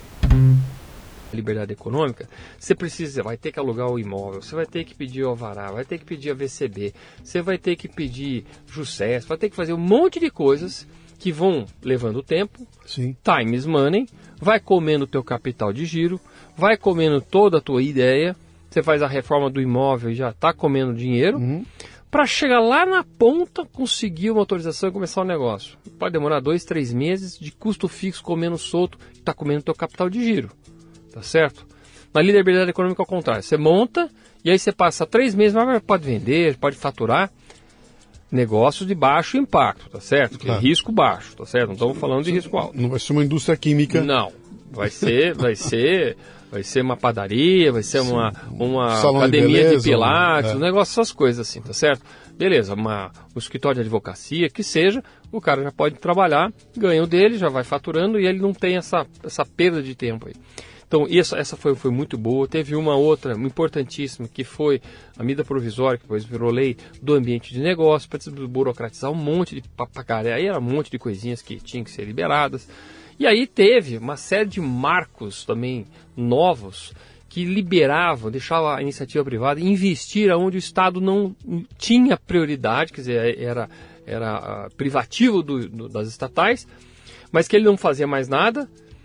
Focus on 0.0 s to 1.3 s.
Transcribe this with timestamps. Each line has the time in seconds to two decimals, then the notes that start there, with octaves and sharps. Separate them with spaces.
0.23 C#3
0.30 C3